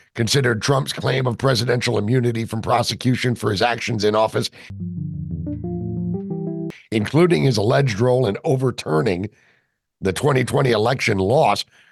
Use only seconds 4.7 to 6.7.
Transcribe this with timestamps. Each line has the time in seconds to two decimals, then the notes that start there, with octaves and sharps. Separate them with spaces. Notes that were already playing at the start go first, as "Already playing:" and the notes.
Already playing: G2
4.80 F3
4.97 D3
5.14 E2
5.31 E2
5.47 A2 D4
5.64 F3 F4
5.80 A2
5.97 F3
6.14 G3 G4
6.30 E3 G4
6.47 E4